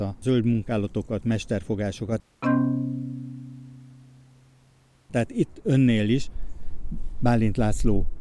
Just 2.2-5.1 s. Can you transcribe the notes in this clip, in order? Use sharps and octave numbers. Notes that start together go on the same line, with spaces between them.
C3 B3 C#4 D#5 C6 G6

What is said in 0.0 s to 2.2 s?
a zöld munkálatokat, mesterfogásokat.